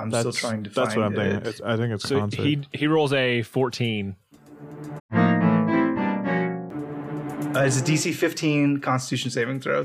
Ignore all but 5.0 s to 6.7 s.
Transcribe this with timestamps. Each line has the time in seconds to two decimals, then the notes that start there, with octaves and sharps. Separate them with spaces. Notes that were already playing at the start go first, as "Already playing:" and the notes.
5.11 A2 F3 A#3 D#4
5.40 A2 E3 A3
5.67 G3 C4 E4
5.96 B2 G3 A#3 D4
6.24 F3 A#3 C#4 F#4